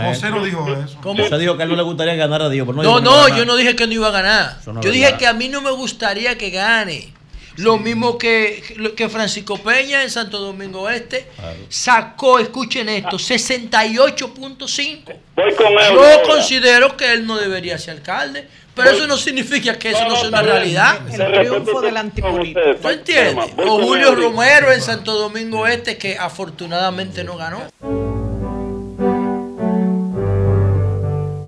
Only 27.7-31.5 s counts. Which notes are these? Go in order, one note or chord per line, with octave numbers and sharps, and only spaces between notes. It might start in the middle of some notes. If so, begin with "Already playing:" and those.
A1 G2 A3 C#4
G3 B3
G3 B3
F#3 A3
G1 G2 E3 G3
C#3 E3
D3
D3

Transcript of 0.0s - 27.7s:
José no dijo eso. ¿Cómo? José dijo que a él no le gustaría ganar a Dios. pero No, no, yo no dije que no iba a ganar. no yo dije que a mí no me gustaría que gane. Lo mismo que, que Francisco Peña en Santo Domingo Este sacó, escuchen esto, 68.5. Voy con él Yo ahora. considero que él no debería ser alcalde, pero eso no significa que eso no sea una realidad. El triunfo del antipolítico. ¿Tú entiendes? O Julio Romero en Santo Domingo Este, que afortunadamente no ganó.